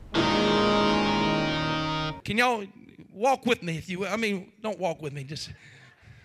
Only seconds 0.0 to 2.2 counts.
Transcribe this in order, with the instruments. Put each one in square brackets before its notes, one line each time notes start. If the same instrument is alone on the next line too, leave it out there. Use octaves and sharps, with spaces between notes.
[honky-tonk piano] D#2 A#2 E3 [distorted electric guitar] D#3 [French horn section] G#3 [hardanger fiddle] C#4 A#4